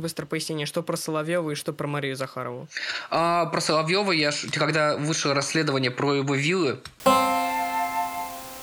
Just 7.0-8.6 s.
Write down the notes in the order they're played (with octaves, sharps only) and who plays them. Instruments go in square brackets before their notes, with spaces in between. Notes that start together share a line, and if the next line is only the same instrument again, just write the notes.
[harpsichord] C4 [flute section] F5 A5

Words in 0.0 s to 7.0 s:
быстро пояснение, что про Соловьева и что про Марию Захарову? А про Соловьева я, когда вышло расследование про его виллы